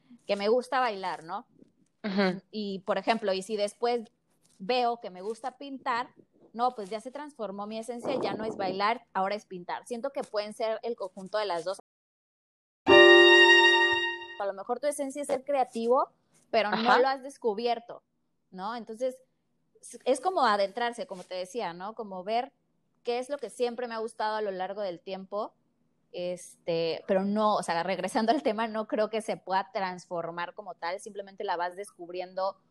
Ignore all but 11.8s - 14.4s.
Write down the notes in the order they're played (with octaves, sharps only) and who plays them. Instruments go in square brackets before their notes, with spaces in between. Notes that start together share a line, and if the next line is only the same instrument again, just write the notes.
[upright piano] F4 G4 D5 [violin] A#5 A#6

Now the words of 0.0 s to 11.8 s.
que me gusta bailar, ¿no? Y, por ejemplo, y si después veo que me gusta pintar, no, pues ya se transformó mi esencia, ya no es bailar, ahora es pintar. Siento que pueden ser el conjunto de las dos.